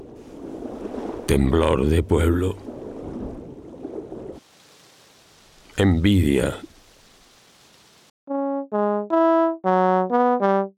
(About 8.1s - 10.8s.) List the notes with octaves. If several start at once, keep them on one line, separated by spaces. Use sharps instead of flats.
C#4
G#3
E4
F#3
B3
G3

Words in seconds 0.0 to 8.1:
Temblor de pueblo, envidia,